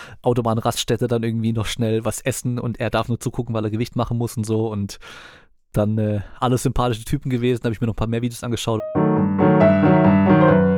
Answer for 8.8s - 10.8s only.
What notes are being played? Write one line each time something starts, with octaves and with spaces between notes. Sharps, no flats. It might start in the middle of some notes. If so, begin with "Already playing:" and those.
Already playing: D#5
D#3 F#3 A3
G2
D#3 F#3 A3
G2 E5
D#3 F#3
G2
D#3 F#3
C5
F#2 B4